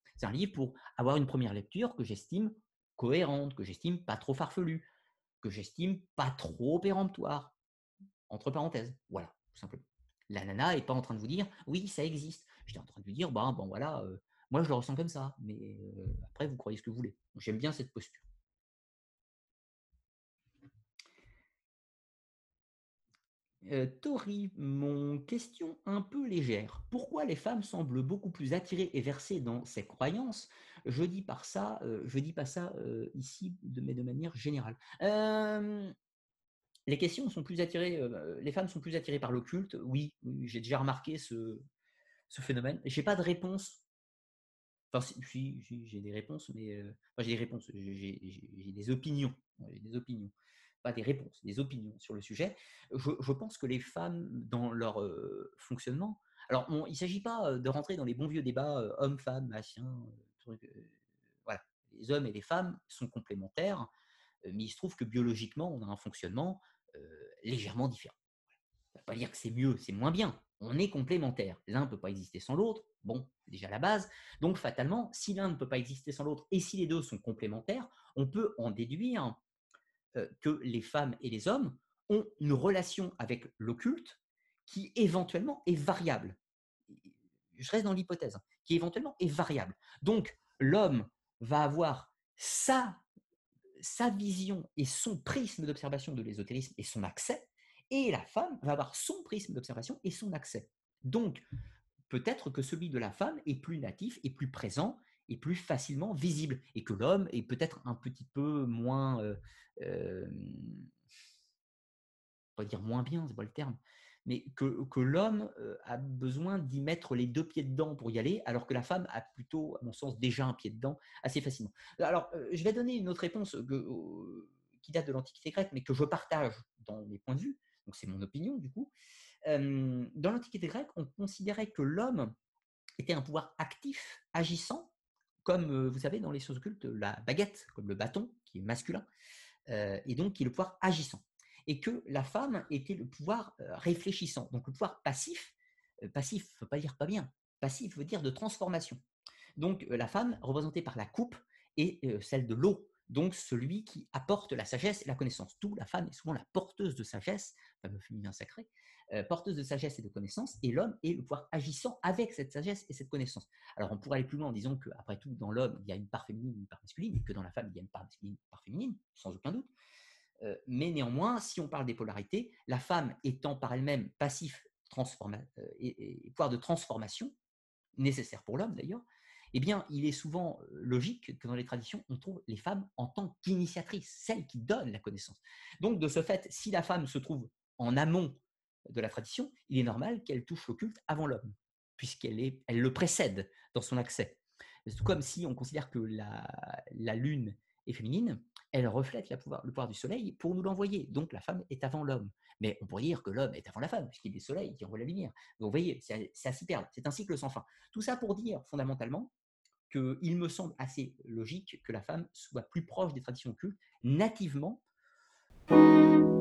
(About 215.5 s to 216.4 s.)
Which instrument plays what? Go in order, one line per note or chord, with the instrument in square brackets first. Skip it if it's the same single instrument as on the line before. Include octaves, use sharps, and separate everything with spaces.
[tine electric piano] E3 G#3 C#4 F#4 B4 [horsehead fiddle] D#4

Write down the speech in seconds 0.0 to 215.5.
C'est un livre pour avoir une première lecture que j'estime cohérente, que j'estime pas trop farfelue, que j'estime pas trop péremptoire. Entre parenthèses, voilà, tout simplement. La nana n'est pas en train de vous dire oui, ça existe. J'étais en train de lui dire bah, bon voilà, euh, moi je le ressens comme ça, mais euh, après vous croyez ce que vous voulez. J'aime bien cette posture. Euh, Tori, mon question un peu légère. Pourquoi les femmes semblent beaucoup plus attirées et versées dans ces croyances? Je dis par ça, euh, je dis pas ça euh, ici, de, mais de manière générale. les questions sont plus attirées, les femmes sont plus attirées par l'occulte. Oui, j'ai déjà remarqué ce, ce phénomène. J'ai pas de réponse. Enfin, si, j'ai des réponses, mais j'ai des réponses, j'ai des opinions, j'ai des opinions pas des réponses, des opinions sur le sujet. Je, pense que les femmes, dans leur euh, fonctionnement, alors il ne s'agit pas euh, de rentrer dans les bons vieux débats euh, hommes-femmes, machin, voilà. Les hommes et les femmes sont complémentaires, mais il se trouve que biologiquement, on a un fonctionnement légèrement différent. Ça ne veut pas dire que c'est mieux, c'est moins bien. On est complémentaires. L'un ne peut pas exister sans l'autre. Bon, déjà la base. Donc, fatalement, si l'un ne peut pas exister sans l'autre et si les deux sont complémentaires, on peut en déduire que les femmes et les hommes ont une relation avec l'occulte qui éventuellement est variable. Je reste dans l'hypothèse, hein, qui éventuellement est variable. Donc, l'homme va avoir sa, sa vision et son prisme d'observation de l'ésotérisme et son accès, et la femme va avoir son prisme d'observation et son accès. Donc, peut-être que celui de la femme est plus natif et plus présent est plus facilement visible et que l'homme est peut-être un petit peu moins, euh, euh, pas dire moins bien, c'est pas le terme, mais que, que l'homme euh, a besoin d'y mettre les deux pieds dedans pour y aller, alors que la femme a plutôt, à mon sens, déjà un pied dedans assez facilement. Alors, je vais donner une autre réponse qui date de l'Antiquité grecque, mais que je partage dans mes points de vue, donc c'est mon opinion du coup. dans l'Antiquité grecque, on considérait que l'homme était un pouvoir actif, agissant, comme vous savez, dans les sciences occultes, la baguette, comme le bâton, qui est masculin, et donc qui est le pouvoir agissant. Et que la femme était le pouvoir réfléchissant, donc le pouvoir passif. passif ne veut pas dire pas bien, passif veut dire de transformation. Donc la femme, représentée par la coupe, est celle de l'eau, donc celui qui apporte la sagesse et la connaissance. Tout, la femme est souvent la porteuse de sagesse, fameux féminin sacré, euh, porteuse de sagesse et de connaissance, et l'homme est le pouvoir agissant avec cette sagesse et cette connaissance. Alors on pourrait aller plus loin en disant qu'après tout, dans l'homme, il y a une part féminine, une part masculine, et que dans la femme, il y a une part masculine, une part féminine, sans aucun doute. Euh, mais néanmoins, si on parle des polarités, la femme étant par elle-même passif euh, et, et pouvoir de transformation, nécessaire pour l'homme d'ailleurs, eh bien, il est souvent logique que dans les traditions, on trouve les femmes en tant qu'initiatrices, celles qui donnent la connaissance. Donc, de ce fait, si la femme se trouve en amont de la tradition, il est normal qu'elle touche l'occulte avant l'homme, puisqu'elle elle le précède dans son accès. C'est comme si on considère que la, la lune est féminine, elle reflète le pouvoir du soleil pour nous l'envoyer. Donc la femme est avant l'homme. Mais on pourrait dire que l'homme est avant la femme, puisqu'il est le soleil qui envoie la lumière. Donc vous voyez, c'est à s'y. C'est un cycle sans fin. Tout ça pour dire fondamentalement qu'il me semble assez logique que la femme soit plus proche des traditions occultes nativement.